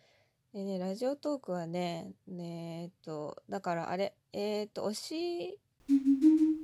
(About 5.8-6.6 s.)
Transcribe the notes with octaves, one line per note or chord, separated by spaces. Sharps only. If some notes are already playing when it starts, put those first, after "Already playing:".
C#4
C#4
D#4
D#4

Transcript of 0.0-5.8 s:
でね、ラジオトークはね、ねえっと、だからあれ、えー、っと、推し